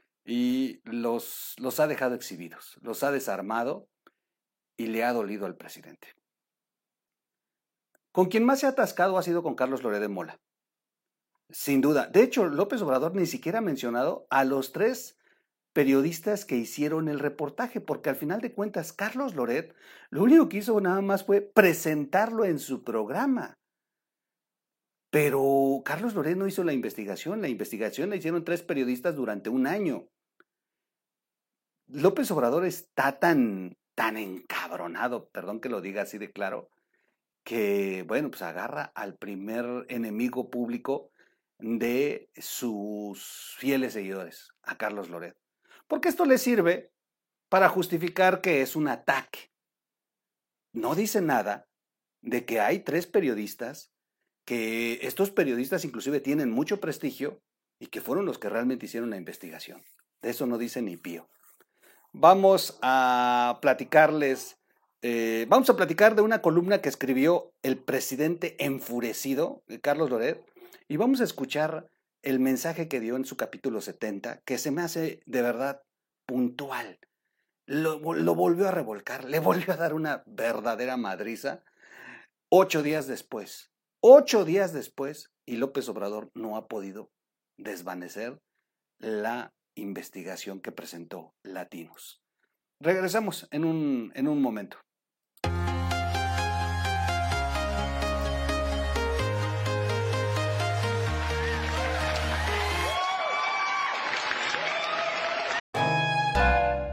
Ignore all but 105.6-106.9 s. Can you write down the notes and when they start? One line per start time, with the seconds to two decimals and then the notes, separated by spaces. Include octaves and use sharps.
105.75 C3 D#3 E4 G#5
106.35 C2 B3 D4 F4 A5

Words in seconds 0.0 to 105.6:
y los, los ha dejado exhibidos, los ha desarmado y le ha dolido al presidente. Con quien más se ha atascado ha sido con Carlos Loret de Mola. Sin duda. De hecho, López Obrador ni siquiera ha mencionado a los tres periodistas que hicieron el reportaje, porque al final de cuentas, Carlos Loret lo único que hizo nada más fue presentarlo en su programa. Pero Carlos Loret no hizo la investigación, la investigación la hicieron tres periodistas durante un año. López Obrador está tan, tan encabronado, perdón que lo diga así de claro, que, bueno, pues agarra al primer enemigo público de sus fieles seguidores, a Carlos Loret. Porque esto le sirve para justificar que es un ataque. No dice nada de que hay tres periodistas, que estos periodistas inclusive tienen mucho prestigio y que fueron los que realmente hicieron la investigación. De eso no dice ni pío vamos a platicarles, eh, vamos a platicar de una columna que escribió el presidente enfurecido, eh, Carlos Loret, y vamos a escuchar el mensaje que dio en su capítulo 70, que se me hace de verdad puntual. Lo, lo volvió a revolcar, le volvió a dar una verdadera madriza ocho días después. Ocho días después, y López Obrador no ha podido desvanecer la investigación que presentó Latinos. Regresamos en un, en un momento.